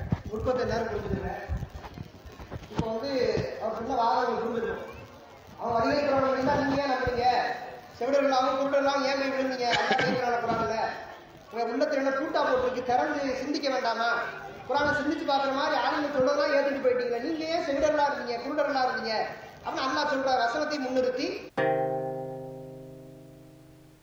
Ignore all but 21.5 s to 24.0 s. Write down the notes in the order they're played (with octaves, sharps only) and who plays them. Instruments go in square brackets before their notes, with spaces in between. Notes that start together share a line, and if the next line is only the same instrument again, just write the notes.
[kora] C3 D#3